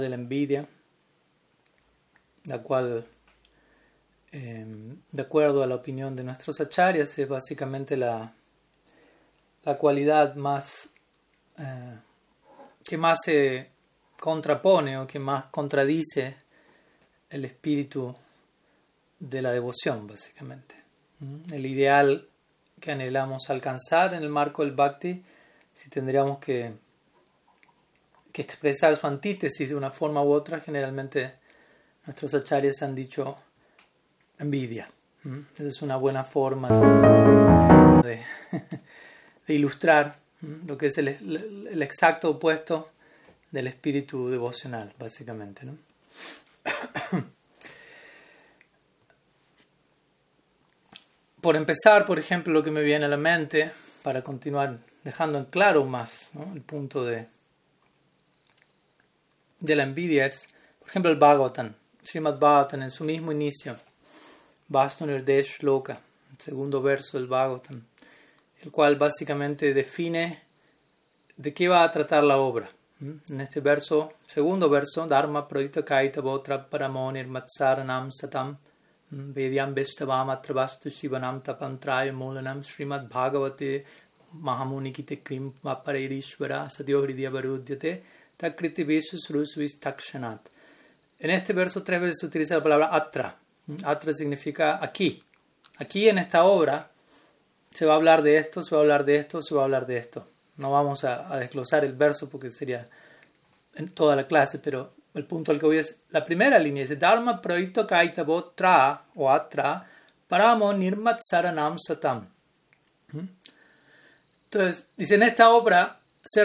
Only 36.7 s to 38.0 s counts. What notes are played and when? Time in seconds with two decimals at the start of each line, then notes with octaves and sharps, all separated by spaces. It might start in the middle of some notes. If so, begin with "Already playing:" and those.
Already playing: A2
36.81 G#3 C#4
37.03 A2 D#5
37.25 G#3 C#4
37.48 E2
37.70 D#3 F#3 B3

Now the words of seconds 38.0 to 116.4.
de ilustrar lo que es el, exacto opuesto del espíritu devocional, básicamente. ¿no? Por empezar, por ejemplo, lo que me viene a la mente, para continuar dejando en claro más el punto de, de la envidia, es, por ejemplo, el Bhagavatam, Srimad Bhagavatam, en su mismo inicio, Vastu Nirdesh Loka, el segundo verso del Bhagavatam, el cual básicamente define de qué va a tratar la obra. En este verso, segundo verso, Dharma Proyita Kaita Botra Paramonir Matsaranam Satam Vedyam Vestavam Atravastu Shivanam Tapantraya Mulanam Srimad Bhagavate Mahamunikite Krim Vaparirishvara Sadyo Hridya Varudyate Takriti Vishrus Takshanat. En este verso tres veces se utiliza la palabra atra. Atra significa aquí. Aquí en esta obra se va a hablar de esto, se va a hablar de esto, se va a hablar de esto. No vamos a, a desglosar el verso porque sería en toda la clase, pero el punto al que voy es la primera línea dice Dharma proyecto kaitabo tra o atra paramo nirmat saranam satam. Entonces, dice en esta obra se